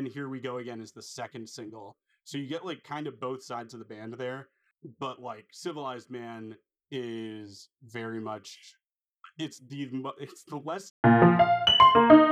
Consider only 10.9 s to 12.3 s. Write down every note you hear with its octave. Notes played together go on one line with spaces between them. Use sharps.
A#2
F3
F5
F#7
C6
A#3
D#4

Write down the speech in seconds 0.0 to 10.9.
Here We Go Again is the second single. So you get like kind of both sides of the band there, but like Civilized Man is very much it's the it's the less